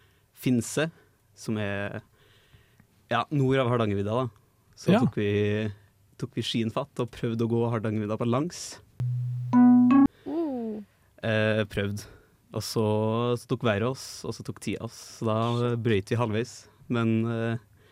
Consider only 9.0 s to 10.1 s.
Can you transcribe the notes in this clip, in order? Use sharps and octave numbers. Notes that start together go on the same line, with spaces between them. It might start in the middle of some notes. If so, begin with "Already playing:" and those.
Already playing: B2
B3
C#4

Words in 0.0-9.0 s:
Finse, som er ja, nord av Hardangervidda. da. Så Ja. tok, vi, tok vi skien fatt og prøvde å gå Hardangervidda på langs.